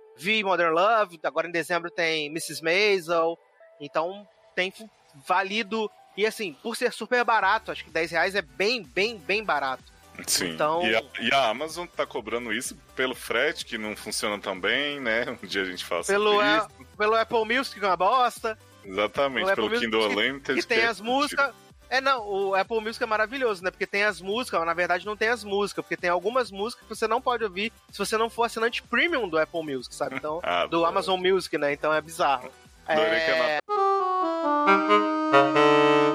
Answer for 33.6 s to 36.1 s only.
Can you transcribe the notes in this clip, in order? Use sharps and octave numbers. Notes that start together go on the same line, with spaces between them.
G#4
G4
F#4
E4
D4
G3 D#4
G#3
C#3
D3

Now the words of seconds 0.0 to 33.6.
vi Modern Love, agora em dezembro tem Mrs. Maisel, então tem valido, e assim, por ser super barato, acho que 10 reais é bem, bem, bem barato. Sim. Então- E, a, e a Amazon tá cobrando isso pelo frete, que não funciona tão bem, né? Um dia a gente fala Pelo, isso. pelo Apple Music, que é uma bosta, Exatamente, pelo Apple Kindle Music, Unlimited. que tem é as músicas. É, não, o Apple Music é maravilhoso, né? Porque tem as músicas, na verdade não tem as músicas, porque tem algumas músicas que você não pode ouvir se você não for assinante premium do Apple Music, sabe? Então, Ah, do Amazon Music, né? Então é bizarro. Adorei que a É...